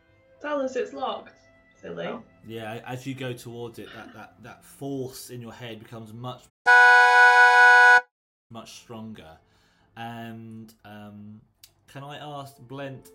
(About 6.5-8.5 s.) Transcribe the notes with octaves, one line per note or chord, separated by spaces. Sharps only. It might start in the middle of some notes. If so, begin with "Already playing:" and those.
B4 F#5 G#5